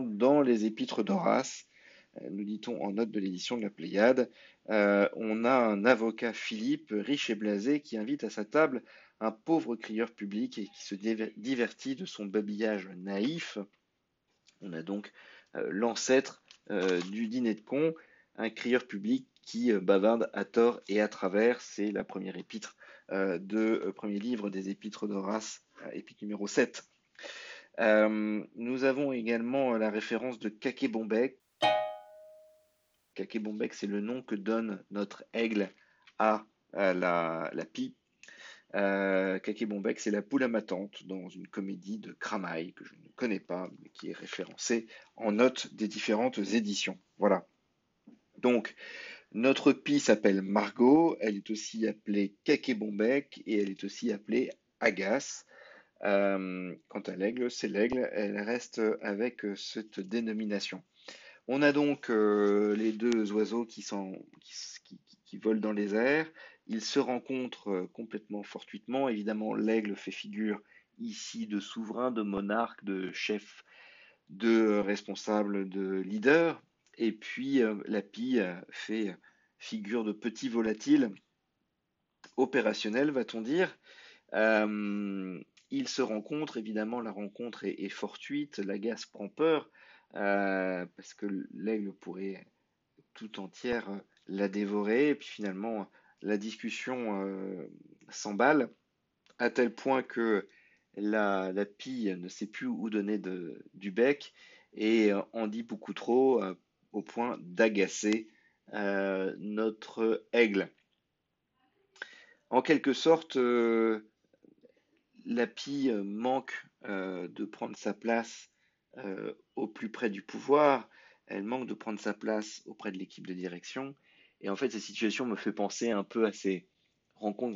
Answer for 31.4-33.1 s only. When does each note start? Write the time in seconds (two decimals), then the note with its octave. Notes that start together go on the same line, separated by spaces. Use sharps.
31.62 D#5 F#5 G#5